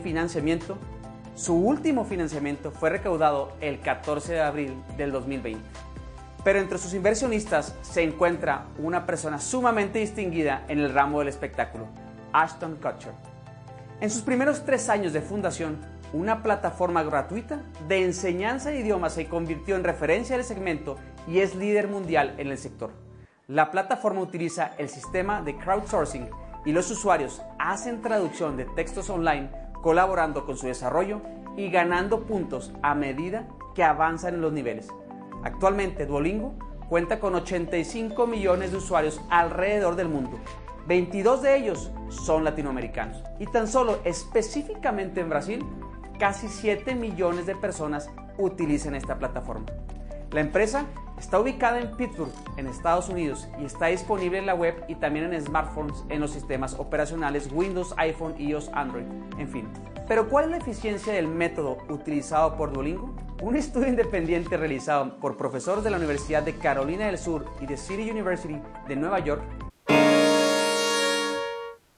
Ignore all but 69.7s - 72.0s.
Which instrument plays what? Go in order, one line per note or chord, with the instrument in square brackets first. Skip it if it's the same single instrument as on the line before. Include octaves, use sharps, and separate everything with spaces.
[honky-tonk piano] D3 A#3 D4 [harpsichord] G#3 D#4 [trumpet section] A#4 C#5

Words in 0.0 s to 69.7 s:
financiamiento, su último financiamiento fue recaudado el 14 de abril del 2020. Pero entre sus inversionistas se encuentra una persona sumamente distinguida en el ramo del espectáculo, Ashton Kutcher en sus primeros tres años de fundación, una plataforma gratuita de enseñanza de idiomas se convirtió en referencia del segmento y es líder mundial en el sector. La plataforma utiliza el sistema de crowdsourcing y los usuarios hacen traducción de textos online colaborando con su desarrollo y ganando puntos a medida que avanzan en los niveles. Actualmente Duolingo cuenta con 85 millones de usuarios alrededor del mundo 22 de ellos son latinoamericanos. Y tan solo específicamente en Brasil, casi 7 millones de personas utilizan esta plataforma. La empresa está ubicada en Pittsburgh, en Estados Unidos, y está disponible en la web y también en smartphones en los sistemas operacionales Windows, iPhone, iOS, Android, en fin. Pero ¿cuál es la eficiencia del método utilizado por Duolingo? Un estudio independiente realizado por profesores de la Universidad de Carolina del Sur y de City University de Nueva York